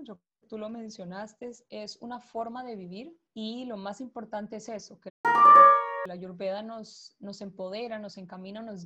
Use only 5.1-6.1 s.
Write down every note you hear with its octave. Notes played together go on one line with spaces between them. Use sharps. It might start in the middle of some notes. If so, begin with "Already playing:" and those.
A#4
D6
D5
C#5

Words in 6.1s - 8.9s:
la ayurveda nos, nos empodera, nos encamina, nos